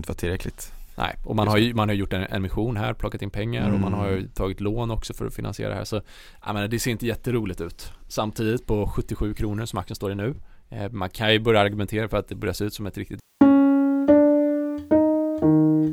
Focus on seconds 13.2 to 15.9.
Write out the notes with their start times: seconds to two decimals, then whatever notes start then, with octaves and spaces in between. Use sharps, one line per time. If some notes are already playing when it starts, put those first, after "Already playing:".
13.41 C#4
14.08 D4
14.91 D#4
15.42 D#3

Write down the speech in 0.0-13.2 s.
inte vara tillräckligt Nej, och man har ju man har gjort en emission här, plockat in pengar och man har Mm. ju tagit lån också för att finansiera det här. Så jag menar, det ser inte jätteroligt ut. Samtidigt på 77 kronor som aktien står i nu. Eh, man kan ju börja argumentera för att det börjar se ut som ett riktigt